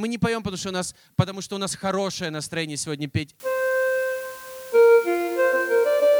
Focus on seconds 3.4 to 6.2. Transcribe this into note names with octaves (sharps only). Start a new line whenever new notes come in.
C5
A#4
F4
C5
C5
A#4
D5
D5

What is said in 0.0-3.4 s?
Мы не поем, потому что у нас, потому что у нас хорошее настроение сегодня петь